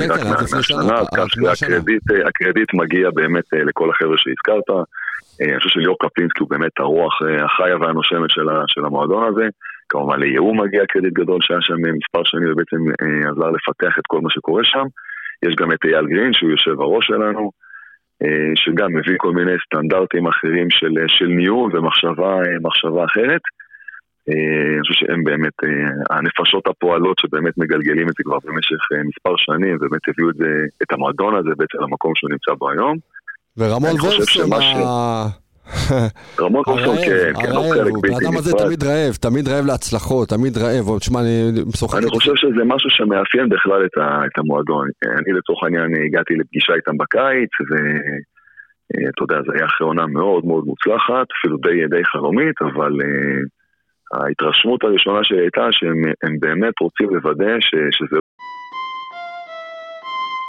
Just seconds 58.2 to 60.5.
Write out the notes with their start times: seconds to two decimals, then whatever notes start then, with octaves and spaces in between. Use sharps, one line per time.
58.40 B5
58.73 C6
59.14 F5
59.49 E5
60.04 C6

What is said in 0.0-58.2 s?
אני רק כן, עד לפני שנה, כך שהקרדיט מגיע באמת לכל החבר'ה שהזכרת. אני חושב שליאור קפלינסקי הוא באמת הרוח החיה והנושמת של המועדון הזה. כמובן ליהוא מגיע קרדיט גדול שהיה שם מספר שנים ובעצם עזר לפתח את כל מה שקורה שם. יש גם את אייל גרין שהוא יושב הראש שלנו, שגם מביא כל מיני סטנדרטים אחרים של, של ניהול ומחשבה אחרת. אני חושב שהם באמת הנפשות הפועלות שבאמת מגלגלים את זה כבר במשך מספר שנים ובאמת הביאו את, זה, את המועדון הזה בעצם למקום שהוא נמצא בו היום. ורמון וולפסון, רמון וולפסון כן, כן, הוא חלק בלתי נפרד. האדם הזה תמיד רעב, תמיד רעב להצלחות, תמיד רעב, תשמע, אני משוחח. אני חושב שזה משהו שמאפיין בכלל את המועדון. אני לצורך העניין הגעתי לפגישה איתם בקיץ, ואתה יודע, זה היה אחרי עונה מאוד מאוד מוצלחת, אפילו די חלומית, אבל... ההתרשמות הראשונה שלי הייתה שהם באמת רוצים לוודא ש, שזה